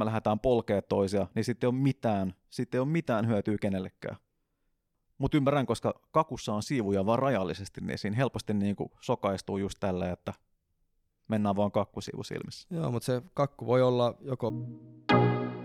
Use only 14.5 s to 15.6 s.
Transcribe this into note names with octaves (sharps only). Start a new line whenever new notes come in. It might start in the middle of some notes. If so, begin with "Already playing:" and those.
Already playing: B2 A#3 D#4
B2 F#3 B3 D#4 G#4